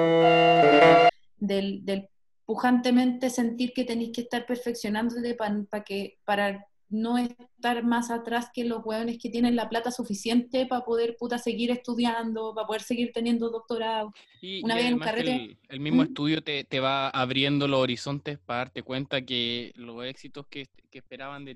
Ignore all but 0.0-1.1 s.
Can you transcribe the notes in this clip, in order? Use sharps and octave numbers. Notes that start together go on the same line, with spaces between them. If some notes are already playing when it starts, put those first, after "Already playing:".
Already playing: E3
F5
D3 F5
D3
E3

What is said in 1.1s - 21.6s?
del, pujantemente sentir que tenéis que estar perfeccionándote para que, para no estar más atrás que los hueones que tienen la plata suficiente para poder puta seguir estudiando, para poder seguir teniendo doctorado. Y, Una vez en carrete. El, mismo ¿Mm? estudio te, va abriendo los horizontes para darte cuenta que los éxitos que, esperaban de